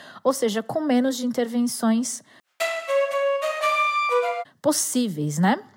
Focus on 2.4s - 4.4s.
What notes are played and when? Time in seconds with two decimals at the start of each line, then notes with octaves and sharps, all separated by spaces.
2.60 E5
2.88 C#5
3.11 C#5
3.42 D#5
3.62 D6
4.10 B4
4.23 F5